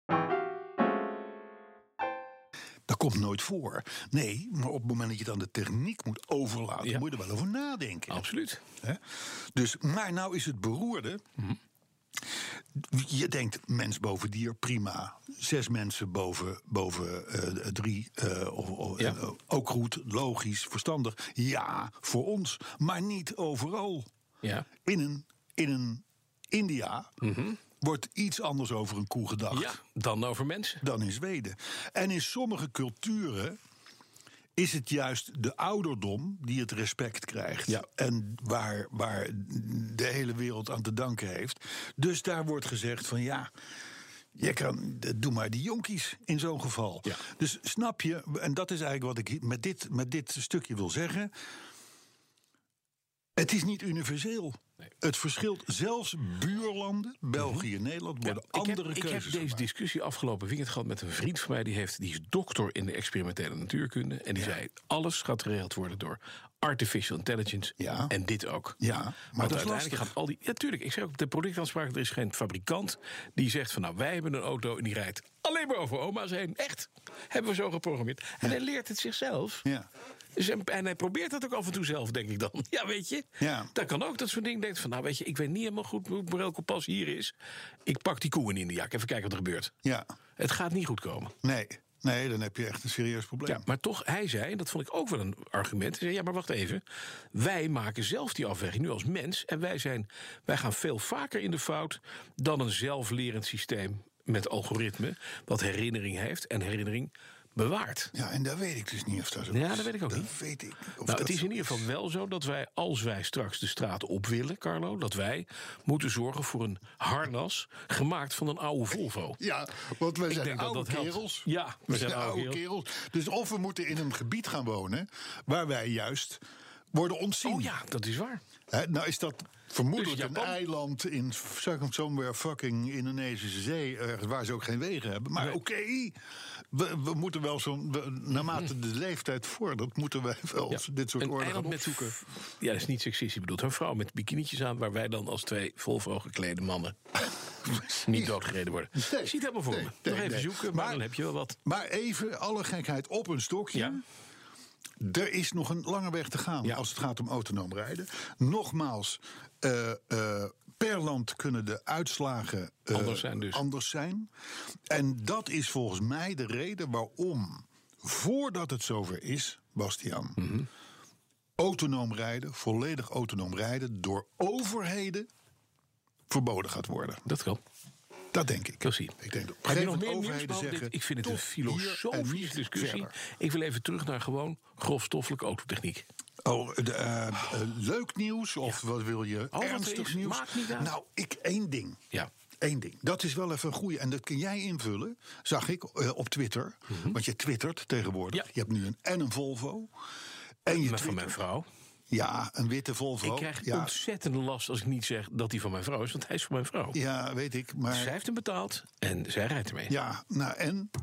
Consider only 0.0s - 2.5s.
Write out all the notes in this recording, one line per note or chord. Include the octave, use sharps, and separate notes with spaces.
G#1 E3 G5 C#6
F#4 G4 F5
G#3 A3 C4 C#4 F4 F#4
C5 G5 A5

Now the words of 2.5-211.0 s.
Dat komt nooit voor. Nee, maar op het moment dat je dan de techniek moet overlaten, Ja. moet je er wel over nadenken. Absoluut. Dus, maar nou is het beroerde. Je denkt mens boven dier, prima. Zes mensen boven, boven eh, drie, eh, of, Ja. eh, ook goed, logisch, verstandig. Ja, voor ons, maar niet overal. Ja. In een, in een India wordt iets anders over een koe gedacht Ja, dan over mensen. dan in Zweden. En in sommige culturen is het juist de ouderdom die het respect krijgt. Ja. En waar, waar de hele wereld aan te danken heeft. Dus daar wordt gezegd van ja. Je kan, doe maar die jonkies in zo'n geval. Ja. Dus snap je, en dat is eigenlijk wat ik met dit, met dit stukje wil zeggen. Het is niet universeel. Nee. Het verschilt zelfs buurlanden, België en Nederland, worden Mhm. ik heb, andere ik heb keuzes deze discussie afgelopen weekend gehad met een vriend van mij. Die, heeft, die is dokter in de experimentele natuurkunde. En die zei: alles gaat geregeld worden door artificial intelligence. Ja. En dit ook. Ja, maar Want dat uiteindelijk lastig. gaat al die. Ja, tuurlijk. Ik zei ook op de productaanspraak: er is geen fabrikant die zegt van nou, wij hebben een auto en die rijdt alleen maar over oma's heen. Echt. Hebben we zo geprogrammeerd. En hij leert het zichzelf. Ja. Dus, en hij probeert dat ook af en toe zelf, denk ik dan. Ja, weet je? Ja. Dat kan ook, dat soort dingen. Denkt van, nou weet je, ik weet niet helemaal goed hoe Borrell Kompas hier is. Ik pak die koeien in de jak, even kijken wat er gebeurt. Ja, Het gaat niet goed komen. nee. Nee, dan heb je echt een serieus probleem. Ja, maar toch, hij zei, en dat vond ik ook wel een argument. Hij zei, ja, maar wacht even. Wij maken zelf die afweging nu als mens. En wij, zijn, wij gaan veel vaker in de fout dan een zelflerend systeem met algoritme. Wat herinnering heeft en herinnering bewaart. Ja, en daar weet ik dus niet of dat zo Ja, is. dat weet ik ook dat niet. weet ik niet of Nou, dat het is in ieder geval wel zo dat wij, als wij straks de straat op willen, Carlo, dat wij moeten zorgen voor een harnas gemaakt van een oude Volvo. Ja, want wij Ik zijn dat oude helpt. kerels. Ja, we zijn oude kerels. Dus of we moeten in een gebied gaan wonen waar wij juist worden ontzien. Oh ja, dat is waar. Nou is dat vermoedelijk Dus een eiland in somewhere fucking Indonesische zee, ergens waar ze ook geen wegen hebben. Maar Nee. oké, we, we moeten wel zo'n, naarmate de leeftijd vordert, moeten wij wel Ja. dit soort orde gaan opzoeken. Ja, dat is niet seksistisch bedoeld. Een vrouw met bikinietjes aan, waar wij dan als twee Volvo geklede mannen niet doodgereden worden. Nee. Ik zie het helemaal voor Nee, me. Nog even zoeken, maar, Maar- dan heb je wel wat. Maar even alle gekheid op een stokje. Ja. Er is nog een lange weg te gaan Ja. als het gaat om autonoom rijden. Nogmaals, eh, eh, per land kunnen de uitslagen eh, Anders zijn dus. anders zijn. En dat is volgens mij de reden waarom, voordat het zover is, Bastiaan, Mhm. autonoom rijden, volledig autonoom rijden, door overheden verboden gaat worden. Dat kan. Dat denk ik. Ik denk dat Heb je nog meer nieuws? zeggen. dit? Ik vind het een filosofische discussie. verder. Ik wil even terug naar gewoon grofstoffelijke autotechniek. Oh, de, eh, leuk nieuws of wat wil je? er Ernstig nieuws? maakt niet uit. Nou, ik één ding. Ja. Eén ding. Dat is wel even een goeie. En dat kun jij invullen, zag ik eh, op Twitter. Want je twittert tegenwoordig. Mhm. Ja. Je hebt nu een en een Volvo. En je Maar van mijn vrouw. Ja, een witte Volvo. Ik krijg ja, ontzettende last als ik niet zeg dat hij van mijn vrouw is. Want hij is van mijn vrouw. ja, weet ik. Maar Zij heeft hem betaald en zij rijdt ermee. ja, nou en?